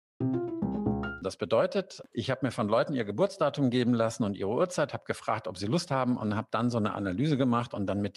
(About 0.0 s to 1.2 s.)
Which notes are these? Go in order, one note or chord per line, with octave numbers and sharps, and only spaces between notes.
C3
F4
E4
C2
G#3
C#2
F6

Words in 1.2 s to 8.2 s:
Das bedeutet, ich habe mir von Leuten ihr Geburtsdatum geben lassen und ihre Uhrzeit, habe gefragt, ob sie Lust haben und habe dann so eine Analyse gemacht und dann mit